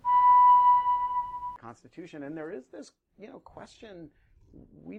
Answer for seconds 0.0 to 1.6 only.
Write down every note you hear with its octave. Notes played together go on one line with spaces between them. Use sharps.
B5